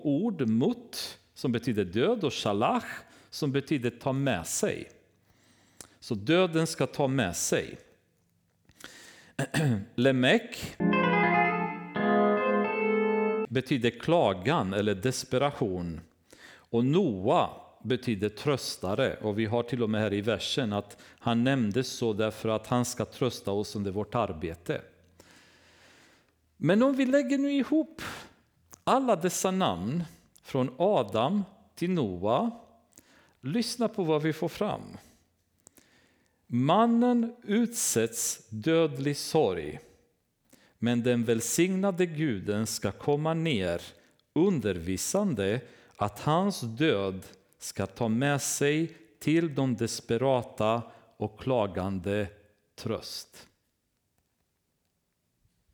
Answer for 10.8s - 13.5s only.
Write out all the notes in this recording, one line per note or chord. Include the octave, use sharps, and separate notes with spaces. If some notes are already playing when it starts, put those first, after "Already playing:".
Already playing: F3 G#3 D4 F4
C5
B4
G#4
F4
G#4
A4
G#3 B3 F4
C5
A4